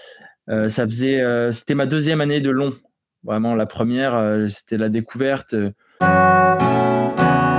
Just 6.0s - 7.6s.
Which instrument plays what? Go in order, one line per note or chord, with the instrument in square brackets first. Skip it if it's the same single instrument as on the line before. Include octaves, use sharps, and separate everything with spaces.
[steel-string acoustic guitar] F#2 E3 C#4 [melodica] F#4
[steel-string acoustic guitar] B2 A3 E4 [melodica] C#4
[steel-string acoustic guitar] E2 C#3 E3 B3 [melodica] F#4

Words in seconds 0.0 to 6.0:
Ça faisait, c'était ma deuxième année de long. Vraiment, la première, euh, c'était la découverte. Euh,